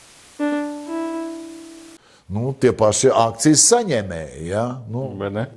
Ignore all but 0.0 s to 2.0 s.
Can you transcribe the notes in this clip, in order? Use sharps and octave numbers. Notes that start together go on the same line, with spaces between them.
D4
E4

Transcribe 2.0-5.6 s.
nu, tie paši akcijas saņēmēji. Ja? Nu, Vai ne?